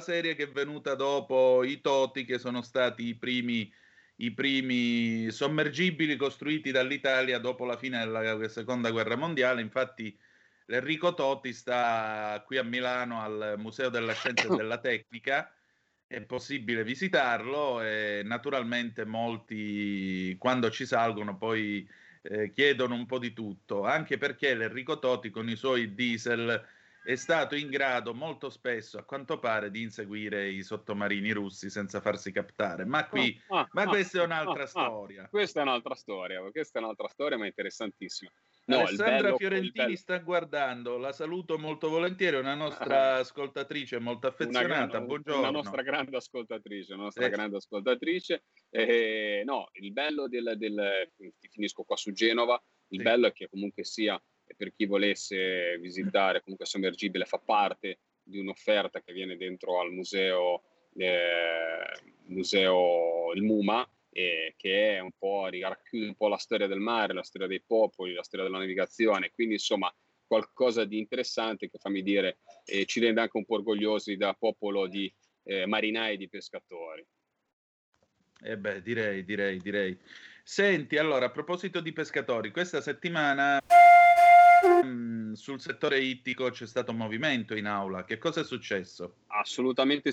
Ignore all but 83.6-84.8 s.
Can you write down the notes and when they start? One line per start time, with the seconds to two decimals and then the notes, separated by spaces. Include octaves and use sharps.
83.70 F5
84.17 F5
84.63 G4
84.67 F4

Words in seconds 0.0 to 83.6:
serie che è venuta dopo i Toti che sono stati i primi, i primi sommergibili costruiti dall'Italia dopo la fine della seconda guerra mondiale. Infatti l'Enrico Totti sta qui a Milano al Museo della Scienza e della Tecnica è possibile visitarlo e naturalmente molti quando ci salgono poi eh, chiedono un po' di tutto, anche perché l'Enrico Totti con i suoi diesel è stato in grado molto spesso, a quanto pare, di inseguire i sottomarini russi senza farsi captare. Ma qui, ah, ah, ma questa ah, è un'altra ah, storia. Questa è un'altra storia, questa è un'altra storia, ma interessantissima. No, Alessandra bello, Fiorentini sta guardando, la saluto molto volentieri, è una nostra ascoltatrice molto affezionata. Una, Buongiorno. Una nostra grande ascoltatrice, una nostra eh. grande ascoltatrice. Eh, no, il bello del, del, ti finisco qua su Genova, il sì. bello è che comunque sia per chi volesse visitare, comunque sommergibile fa parte di un'offerta che viene dentro al museo, eh, museo il MUMA eh, che è un po' racchiude un po' la storia del mare, la storia dei popoli, la storia della navigazione, quindi insomma qualcosa di interessante che fammi dire eh, ci rende anche un po' orgogliosi da popolo di eh, marinai e di pescatori. Eh beh, direi, direi, direi. Senti, allora, a proposito di pescatori, questa settimana